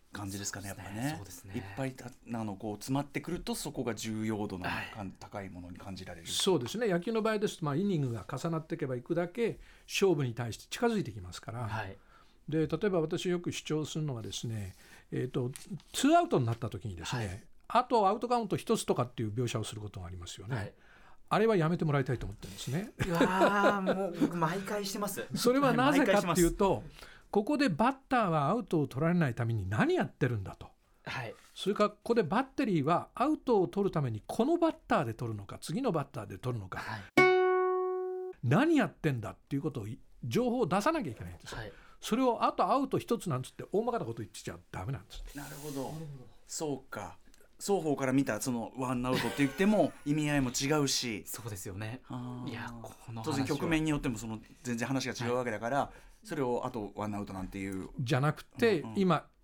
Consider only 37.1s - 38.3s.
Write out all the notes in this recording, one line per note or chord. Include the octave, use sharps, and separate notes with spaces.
F#4